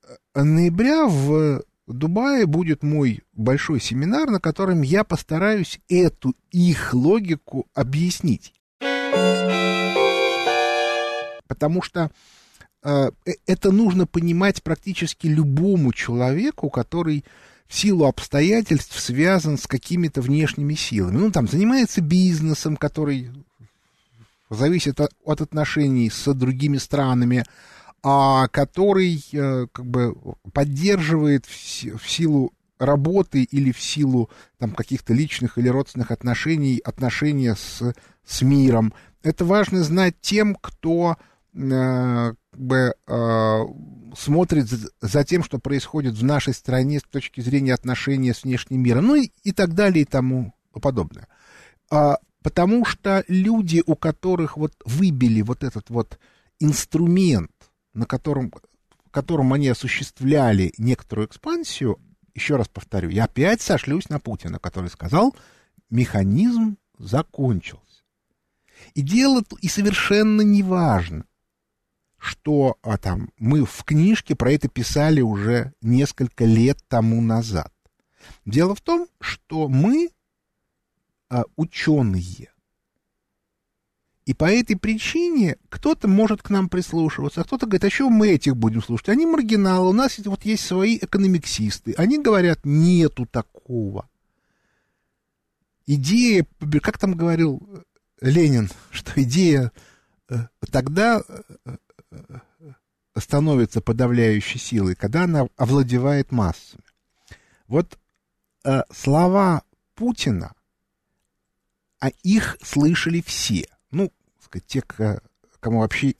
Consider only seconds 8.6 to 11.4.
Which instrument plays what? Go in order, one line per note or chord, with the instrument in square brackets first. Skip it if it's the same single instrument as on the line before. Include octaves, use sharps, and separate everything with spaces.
[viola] C#4 B4 [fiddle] F#5
[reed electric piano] F#3 A4 C#5 [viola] B4 [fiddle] F5
[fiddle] F4 G5 [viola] E5
[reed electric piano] G4 A#4 C5 [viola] C#6
[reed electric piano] A#4 F#5 [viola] D5 G#5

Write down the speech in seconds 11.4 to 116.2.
потому что э, э это нужно понимать практически любому человеку, который в силу обстоятельств связан с какими-то внешними силами. Ну, там, занимается бизнесом, который зависит от, от отношений с другими странами, а который э, как бы поддерживает в, в силу работы или в силу там каких-то личных или родственных отношений отношения с, с миром. Это важно знать тем, кто э, бы э, смотрит за тем, что происходит в нашей стране с точки зрения отношения с внешним миром, ну и, и так далее и тому подобное. А, потому что люди, у которых вот выбили вот этот вот инструмент на котором, котором они осуществляли некоторую экспансию, еще раз повторю, я опять сошлюсь на Путина, который сказал, механизм закончился. И дело, и совершенно не важно, что а, там, мы в книжке про это писали уже несколько лет тому назад. Дело в том, что мы, а, ученые, и по этой причине кто-то может к нам прислушиваться, а кто-то говорит, а что мы этих будем слушать? Они маргиналы, у нас вот есть свои экономиксисты. Они говорят, нету такого. Идея, как там говорил Ленин, что идея э, тогда э, становится подавляющей силой, когда она овладевает массами. Вот слова Путина, а их слышали все сказать, те, кому вообще